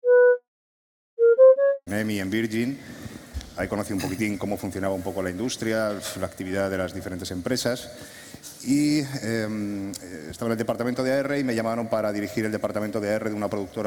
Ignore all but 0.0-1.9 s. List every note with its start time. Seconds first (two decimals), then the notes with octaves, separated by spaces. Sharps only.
0.04 B4
1.19 A#4
1.37 C5
1.57 C#5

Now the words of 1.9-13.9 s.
en EMI, en Virgin. Ahí conocí un poquitín cómo funcionaba un poco la industria, la actividad de las diferentes empresas. Y em, estaba en el departamento de AR y me llamaron para dirigir el departamento de AR de una productora